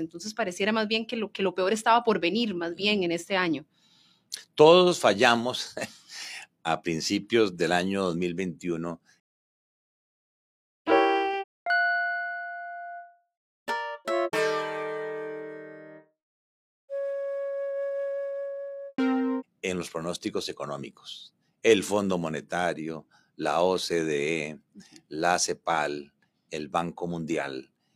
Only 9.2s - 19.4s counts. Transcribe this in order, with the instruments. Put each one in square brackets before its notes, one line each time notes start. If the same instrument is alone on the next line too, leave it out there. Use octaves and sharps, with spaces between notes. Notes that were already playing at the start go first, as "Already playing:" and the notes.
[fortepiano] E4 A#4 C#5 [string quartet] G4
[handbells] F5 F#6
[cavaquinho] A#4 D5
[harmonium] F4 C#5 [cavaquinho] E5
[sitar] D#3 G3 A4
[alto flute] C#5
[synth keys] C4 A#4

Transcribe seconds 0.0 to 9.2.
Entonces pareciera más bien que lo, que lo peor estaba por venir, más bien en este año. Todos fallamos a principios del año 2021